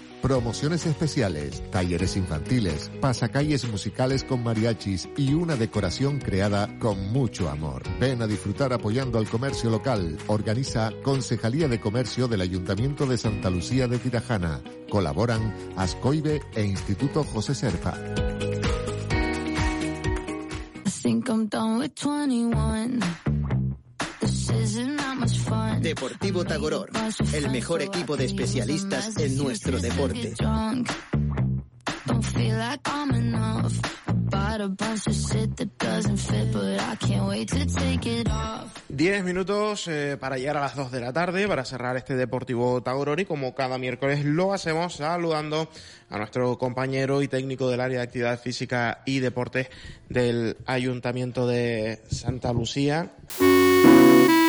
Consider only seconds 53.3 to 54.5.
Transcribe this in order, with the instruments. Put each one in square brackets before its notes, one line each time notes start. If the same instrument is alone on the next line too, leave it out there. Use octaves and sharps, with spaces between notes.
[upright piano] F#2 [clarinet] F#4
[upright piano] C#3 E3 B3 E4
[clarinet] E4